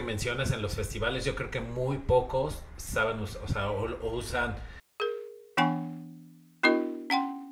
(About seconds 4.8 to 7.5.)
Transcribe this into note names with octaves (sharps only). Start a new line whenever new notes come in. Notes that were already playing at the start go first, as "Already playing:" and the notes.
G#4 A#4
E3 B3 D4 F#5 G#5 C#6
B3 D4 E4 F#4 A#4 D#5
C#4 F#5 G5 C6